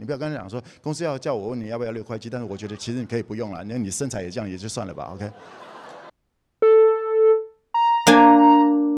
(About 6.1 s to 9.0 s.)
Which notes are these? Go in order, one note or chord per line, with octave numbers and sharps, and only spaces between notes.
A4
A#5
A#3 D4 G#5